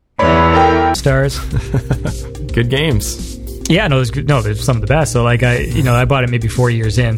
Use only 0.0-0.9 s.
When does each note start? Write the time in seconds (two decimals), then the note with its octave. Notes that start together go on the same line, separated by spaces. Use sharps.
0.19 E2 E3 C#5 D5 B5
0.53 A4 A#4 G5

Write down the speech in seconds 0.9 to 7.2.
Stars. Good games. yeah, no, good. no, there's some of the best. So like I, you know, I bought it maybe four years in.